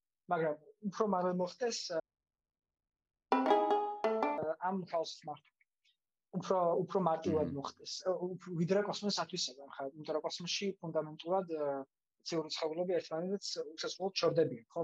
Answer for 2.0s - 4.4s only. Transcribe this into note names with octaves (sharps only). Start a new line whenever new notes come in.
C4 B4
D#4 E4 G#4
G#4
A3
D4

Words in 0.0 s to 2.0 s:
მაგრამ უფრო მალე მოხდეს